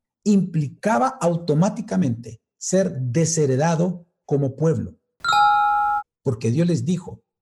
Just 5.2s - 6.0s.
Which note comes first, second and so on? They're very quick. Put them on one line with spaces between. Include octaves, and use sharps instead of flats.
F6 E6 G#5